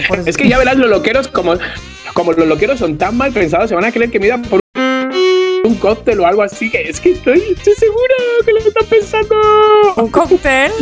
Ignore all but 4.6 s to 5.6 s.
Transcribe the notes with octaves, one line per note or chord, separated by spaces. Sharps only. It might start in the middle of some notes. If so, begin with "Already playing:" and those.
C4
F#4